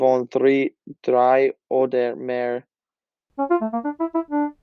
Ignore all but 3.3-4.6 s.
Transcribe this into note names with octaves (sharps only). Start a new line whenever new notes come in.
C#4
F4
A3
A#3
D4
E4
E4
D4